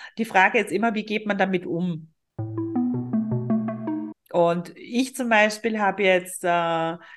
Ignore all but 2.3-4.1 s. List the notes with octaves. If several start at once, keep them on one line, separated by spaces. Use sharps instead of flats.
A2
E4
B3
B2
A3
B2
A3
A3
D#4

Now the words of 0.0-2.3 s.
Die Frage ist immer, wie geht man damit um?